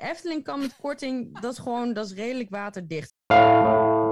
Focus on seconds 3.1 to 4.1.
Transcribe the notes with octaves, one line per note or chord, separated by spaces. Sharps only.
A2 F5
A2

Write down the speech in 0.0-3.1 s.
Efteling kan met korting, dat is gewoon dat is redelijk waterdicht.